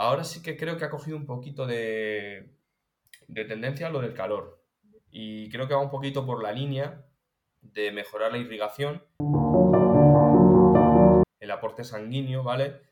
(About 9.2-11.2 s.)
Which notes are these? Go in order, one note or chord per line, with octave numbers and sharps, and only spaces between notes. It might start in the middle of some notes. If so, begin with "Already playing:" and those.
Already playing: D3
D#2
F#3 C#5
D#2 D5
D3
D#2
F#3
D#2
D#2 D5
F#3